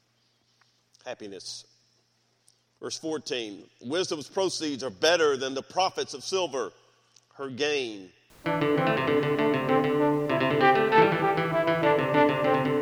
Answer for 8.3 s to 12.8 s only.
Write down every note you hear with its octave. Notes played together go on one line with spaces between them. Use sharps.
E3 D4
D3
E3 C4
A3
C3
D3
D3
D3 A3
C3
D3 C4
D3
D4
C3 E4
C3
D3
C4 G4
A3
A3 A4
E3
G3
E3
G4
E3
E4
E3
D3 D4
C3
D3 D4
C3
D3 C4
C3
D3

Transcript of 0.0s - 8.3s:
Happiness. Verse 14 Wisdom's proceeds are better than the profits of silver, her gain